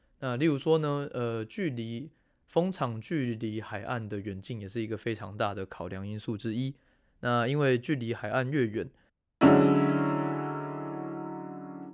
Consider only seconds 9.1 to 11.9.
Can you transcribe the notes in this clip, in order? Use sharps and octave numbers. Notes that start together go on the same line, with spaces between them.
D3 F#3 G#3 C#4 D4 E4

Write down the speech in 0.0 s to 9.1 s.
那例如说呢，呃，距离风场距离海岸的远近也是一个非常大的考量因素之一。那因为距离海岸越远，